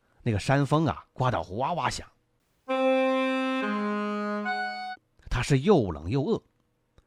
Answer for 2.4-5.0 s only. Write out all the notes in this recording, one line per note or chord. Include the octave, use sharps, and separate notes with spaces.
C4
G#3
F#5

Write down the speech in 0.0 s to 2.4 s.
那个山风啊，刮得哇哇响，